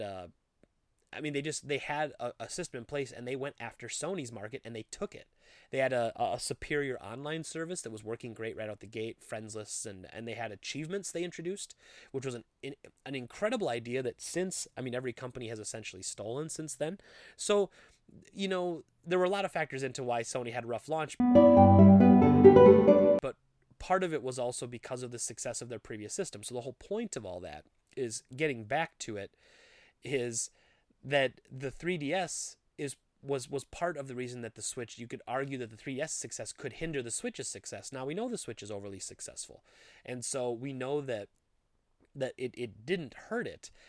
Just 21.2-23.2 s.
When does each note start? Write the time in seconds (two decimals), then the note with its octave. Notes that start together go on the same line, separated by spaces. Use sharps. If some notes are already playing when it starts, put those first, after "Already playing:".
Already playing: B3
21.35 E4 D5
21.56 G2 G5
21.78 G3 E5
22.00 B3 B4
22.22 D3 A4
22.43 D3 G4
22.56 B4
22.65 A3 A4
22.87 D4 D5